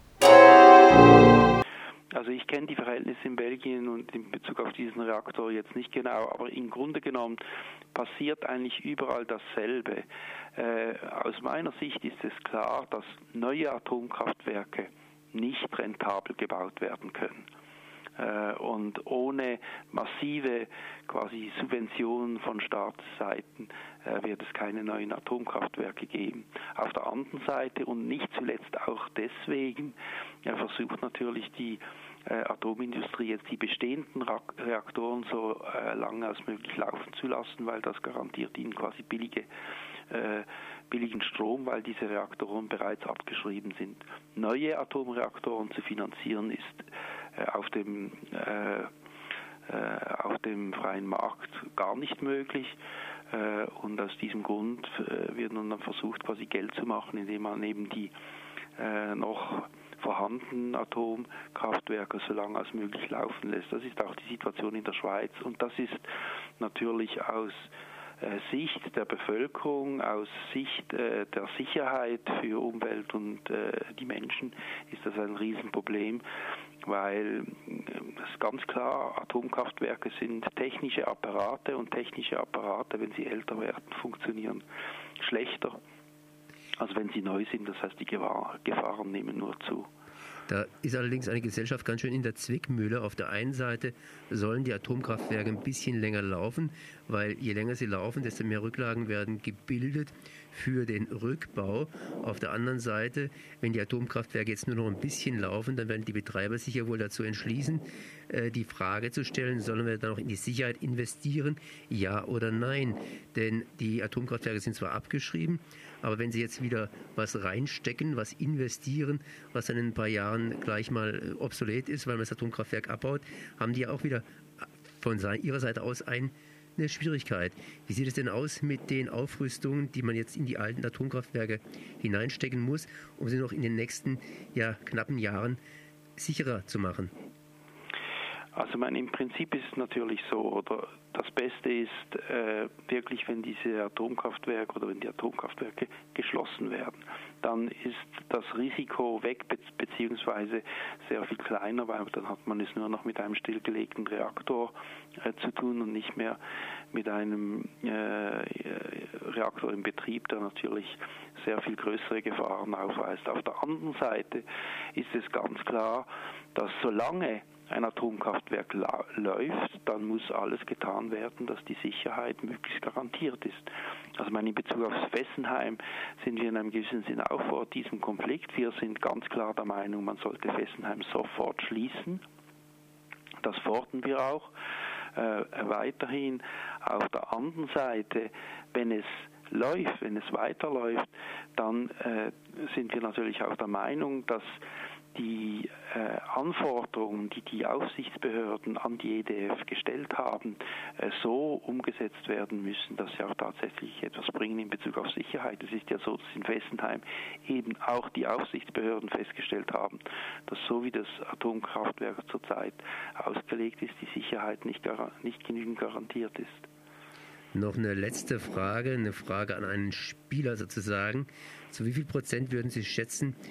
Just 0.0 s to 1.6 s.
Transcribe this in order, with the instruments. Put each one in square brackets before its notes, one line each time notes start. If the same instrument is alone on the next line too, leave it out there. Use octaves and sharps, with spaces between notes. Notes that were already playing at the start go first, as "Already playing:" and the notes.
[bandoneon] C4 E4 G#4 [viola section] G4 C5 [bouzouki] C#5 F#5 A#5
[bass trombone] A#1 [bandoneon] D3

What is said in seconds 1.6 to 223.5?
Also ich kenne die Verhältnisse in Belgien und in Bezug auf diesen Reaktor jetzt nicht genau, aber im Grunde genommen passiert eigentlich überall dasselbe. Äh, aus meiner Sicht ist es klar, dass neue Atomkraftwerke nicht rentabel gebaut werden können. Äh, und ohne massive quasi Subventionen von Staatsseiten äh, wird es keine neuen Atomkraftwerke geben. Auf der anderen Seite und nicht zuletzt auch deswegen versucht natürlich die äh, Atomindustrie jetzt die bestehenden Reaktoren so lange als möglich laufen zu lassen, weil das garantiert ihnen quasi billige billigen Strom, weil diese Reaktoren bereits abgeschrieben sind. Neue Atomreaktoren zu finanzieren ist äh, auf dem äh, äh, auf dem freien Markt gar nicht möglich. Und aus diesem Grund wird nun dann versucht, quasi Geld zu machen, indem man eben die noch vorhandenen Atomkraftwerke so lange als möglich laufen lässt. Das ist auch die Situation in der Schweiz. Und das ist natürlich aus äh, Sicht der Bevölkerung, aus Sicht äh, der Sicherheit für Umwelt und äh, die Menschen ist das ein Riesenproblem, weil es ist ganz klar, Atomkraftwerke sind technische Apparate und technische Apparate, wenn sie älter werden, funktionieren schlechter, als wenn sie neu sind. Das heißt, die Gefahren nehmen nur zu. Da ist allerdings eine Gesellschaft ganz schön in der Zwickmühle. Auf der einen Seite sollen die Atomkraftwerke ein bisschen länger laufen, weil je länger sie laufen, desto mehr Rücklagen werden gebildet für den Rückbau. Auf der anderen Seite, wenn die Atomkraftwerke jetzt nur noch ein bisschen laufen, dann werden die Betreiber sich ja wohl dazu entschließen, äh, die Frage zu stellen, sollen wir dann noch in die Sicherheit investieren, ja oder nein? Denn die Atomkraftwerke sind zwar abgeschrieben, aber wenn sie jetzt wieder was reinstecken, was investieren, was dann in ein paar Jahren gleich mal äh, obsolet ist, weil man das Atomkraftwerk abbaut, haben die ja auch wieder von ihrer Seite aus ein eine Schwierigkeit. Wie sieht es denn aus mit den Aufrüstungen, die man jetzt in die alten Atomkraftwerke hineinstecken muss, um sie noch in den nächsten ja, knappen Jahren sicherer zu machen? Also mein, im Prinzip ist es natürlich so, oder das Beste ist äh, wirklich, wenn diese Atomkraftwerke oder wenn die Atomkraftwerke geschlossen werden, dann ist das Risiko weg be beziehungsweise sehr viel kleiner, weil dann hat man es nur noch mit einem stillgelegten Reaktor äh, zu tun und nicht mehr mit einem äh, Reaktor im Betrieb, der natürlich sehr viel größere Gefahren aufweist. Auf der anderen Seite ist es ganz klar, dass solange ein Atomkraftwerk läuft, dann muss alles getan werden, dass die Sicherheit möglichst garantiert ist. Also meine, in Bezug auf Fessenheim sind wir in einem gewissen Sinne auch vor diesem Konflikt. Wir sind ganz klar der Meinung, man sollte Fessenheim sofort schließen. Das fordern wir auch äh, weiterhin. Auf der anderen Seite, wenn es läuft, wenn es weiterläuft, dann äh, sind wir natürlich auch der Meinung, dass die äh, Anforderungen, die die Aufsichtsbehörden an die EDF gestellt haben, äh, so umgesetzt werden müssen, dass sie auch tatsächlich etwas bringen in Bezug auf Sicherheit. Es ist ja so, dass in Fessenheim eben auch die Aufsichtsbehörden festgestellt haben, dass so wie das Atomkraftwerk zurzeit ausgelegt ist, die Sicherheit nicht, nicht genügend garantiert ist. Noch eine letzte Frage, eine Frage an einen Spieler sozusagen. Zu wie viel Prozent würden Sie schätzen,